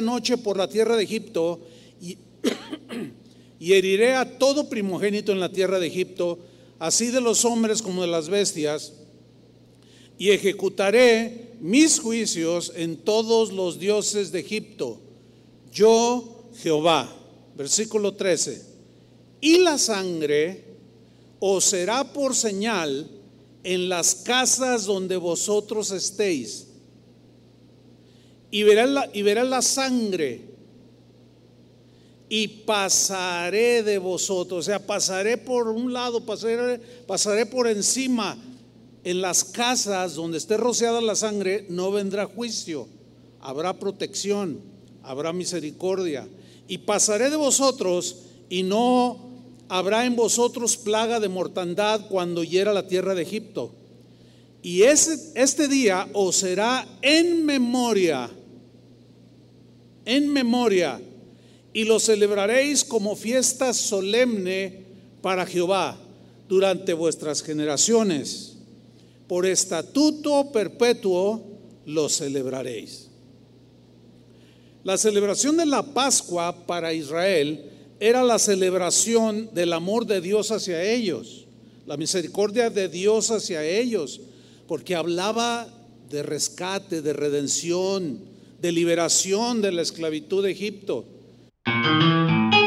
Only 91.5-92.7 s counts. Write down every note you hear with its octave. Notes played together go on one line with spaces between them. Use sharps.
A#2
D#3
E3
A2
G#4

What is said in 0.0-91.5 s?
noche por la tierra de Egipto y, heriré a todo primogénito en la tierra de Egipto, así de los hombres como de las bestias, y ejecutaré mis juicios en todos los dioses de Egipto. Yo, Jehová. Versículo 13. Y la sangre os será por señal en las casas donde vosotros estéis y verán la, y la sangre y pasaré de vosotros, o sea, pasaré por un lado, pasaré, pasaré por encima. En las casas donde esté rociada la sangre no vendrá juicio, habrá protección, habrá misericordia. Y pasaré de vosotros y no habrá en vosotros plaga de mortandad cuando hiera la tierra de Egipto. Y ese, este día os será en memoria en memoria y lo celebraréis como fiesta solemne para Jehová durante vuestras generaciones. Por estatuto perpetuo lo celebraréis. La celebración de la Pascua para Israel era la celebración del amor de Dios hacia ellos, la misericordia de Dios hacia ellos, porque hablaba de rescate, de redención, de liberación de la esclavitud de Egipto.